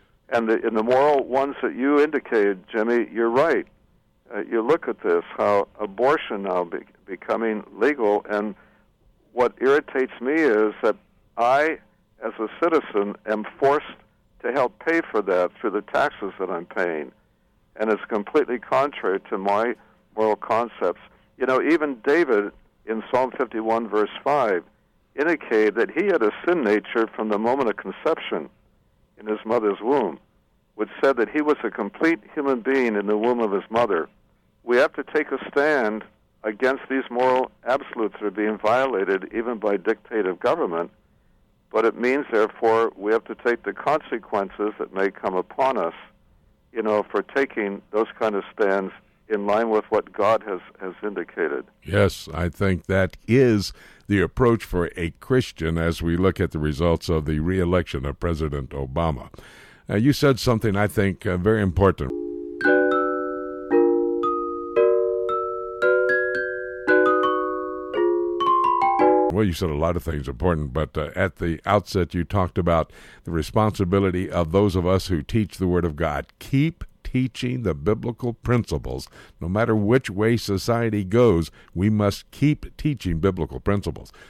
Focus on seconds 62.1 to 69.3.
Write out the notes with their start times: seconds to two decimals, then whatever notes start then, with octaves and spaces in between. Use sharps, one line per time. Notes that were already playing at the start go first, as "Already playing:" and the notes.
Already playing: D4 F4 G#4
62.61 G6
62.64 D4 F#4 B4 D5 F#6
62.91 E6
63.71 D4 F4 A#4
64.23 D#6
64.76 F#4 A#4 D5
65.29 E6
65.82 F#4 B4 D5 F6
66.09 G#6
66.35 G6
66.87 D#4 F#4 B4 D5 F#6
67.06 D#6
67.23 C#6
67.94 F4 G#4 C5
68.40 C#6
68.46 C6
68.64 B5
68.82 G5
68.99 D#4 F#4 B4 D5 G#5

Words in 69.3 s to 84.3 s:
Well, you said a lot of things important, but uh, at the outset, you talked about the responsibility of those of us who teach the Word of God. Keep teaching the biblical principles. No matter which way society goes, we must keep teaching biblical principles.